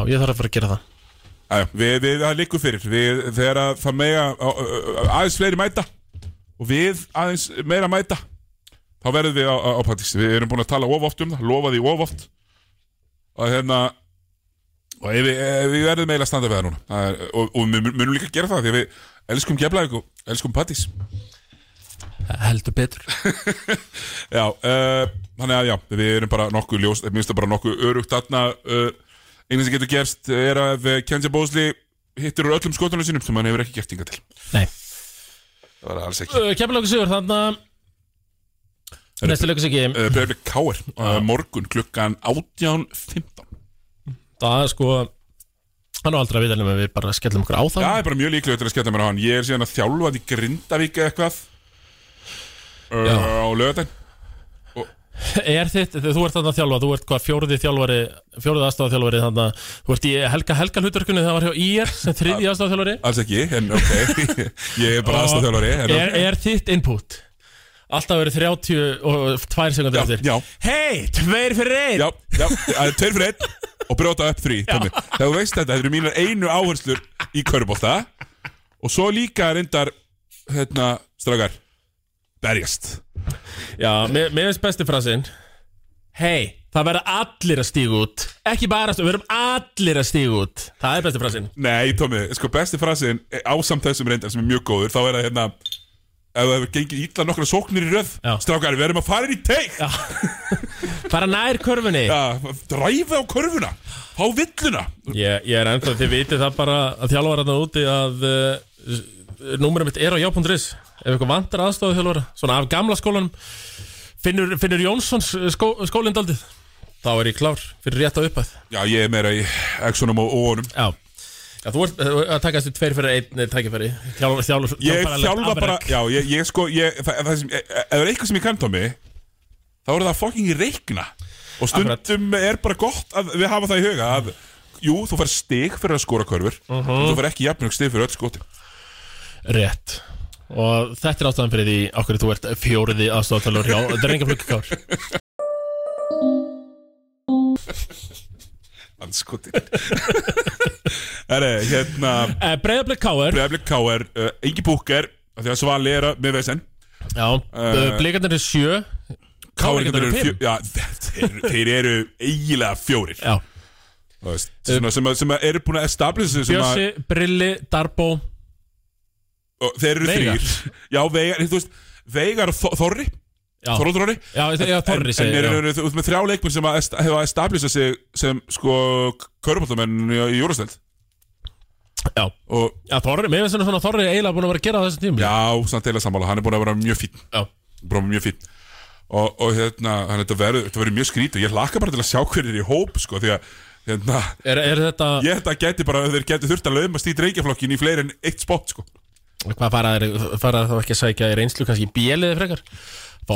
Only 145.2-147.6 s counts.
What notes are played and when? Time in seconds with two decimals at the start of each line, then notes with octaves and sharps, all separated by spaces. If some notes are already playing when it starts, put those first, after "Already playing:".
145.39 D5
145.86 D#5
145.98 D5
146.11 D#4
146.21 C4
147.28 C4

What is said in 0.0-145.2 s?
ég þarf að fara að gera það. Æja, við, við, það liggur fyrir. Við, Þegar að það mega aðeins fleiri mæta og við aðeins meira mæta þá verðum við á, á, á Pattis Við erum búin að tala of oft um það, lofa því of oft. Og hérna og ef við, ef við verðum eiginlega að standa við það núna það er, og, og við mun- munum líka að gera það því að við elskum Keflavík og elskum Pattis Heldur betur. Já, uh, þannig að já, við erum bara nokkuð ljós, minnst það bara nokkuð örugt þarna uh, einu sem getur gerst er að ef Kenja Bósli hittir úr öllum skotunum sínum sem hann hefur ekki gert inga til. Nei. Það var alls ekki. Uh, Keflavík sigur þarna Næstu ekki uh, Breiðblik Káir, uh, morgun klukkan 18.15 Það er sko Hann á aldrei að vita nema við bara skellum okkur á það Það er bara mjög líklega til að skella mér á hann. Ég er síðan að þjálfa í Grindavík eitthvað uh, Já. á lögadaginn Er þitt, þú ert þarna að þjálfa Þú ert hvað fjóruði þjálfari Fjóruði aðstofa þjálfari Þannig að þú ert í Helga Helga hluturkunni Það var hjá IR sem þriði aðstofa þjálfari Alls ekki, en ok. Ég er bara en er, er þitt input Alltaf verið 30 og 2 sekundir eftir. já. Hei, tveir fyrir einn. Já, já, það er tveir fyrir einn og brjóta upp þrý Tommi. Þegar þú veist þetta, þetta eru mínar einu áherslur í körbólta og svo líka reyndar hérna, strákar berjast. Já, mér finnst besti frasin Hei, það verða allir að stíga út. Ekki bara, við verðum allir að stíga út. Það er besti frasin Nei, Tómi, sko besti frasin ásamt þessum reyndar sem er mjög góður þá er það hérna ef það hefur gengið ítla nokkra sóknir í röð. Já. strákar, við erum að fara inn í teik. Já, Bara nær körfunni. Dræfa á körfuna. Á villuna. Ég, ég er ennþá, þið vitið það bara að þjálfara þarna úti að uh, númerið mitt er á já.is ef eitthvað vantar aðstofu þjálfara svona af gamla skólanum finnur, finnur Jónssons skó, skólindaldið þá er ég klár fyrir rétt á uppæð Já, ég er meira í Exxonum og óunum Já, Já þú ert uh, að taka þessu tveir fyrir einn tækifæri. Þjálfara, þjálfara, Ég þjálfa bara, já, ég, ég sko ég, það, það sem, ef það er eitthvað sem ég kann Tómi þá er það fucking reikna. Og stundum er bara gott að við hafa það í huga að jú, þú fær stig fyrir að skora körfur Mhm. en þú fær ekki jafnmjög stig fyrir öll skoti. Rétt. Og þetta er ástæðan fyrir því okkur þú ert fjóriði aðstofatálur hjá